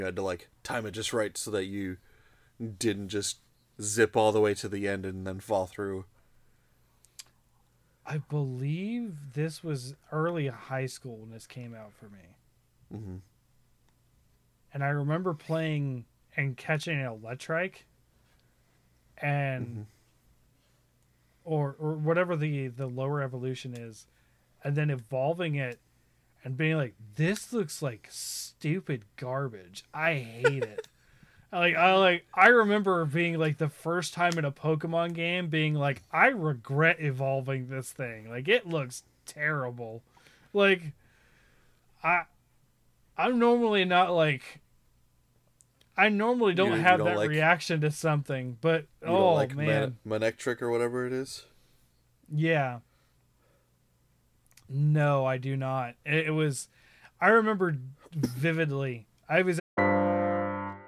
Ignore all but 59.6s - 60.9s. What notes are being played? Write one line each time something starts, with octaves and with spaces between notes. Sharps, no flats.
G2 F3 B6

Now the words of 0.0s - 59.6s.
you had to like time it just right so that you didn't just zip all the way to the end and then fall through. I believe this was early high school when this came out for me. Mm-hmm. and I remember playing and catching an Electrike, and Mm-hmm. or or whatever the the lower evolution is, and then evolving it, and being like, "This looks like stupid garbage. I hate it." like I like I remember being like the first time in a Pokemon game being like, "I regret evolving this thing. Like it looks terrible." Like I I'm normally not like I normally don't You- you have don't that like- reaction to something, but You oh like man, Man- Manectric or whatever it is. yeah. No, I do not. It, it was I remember vividly. I was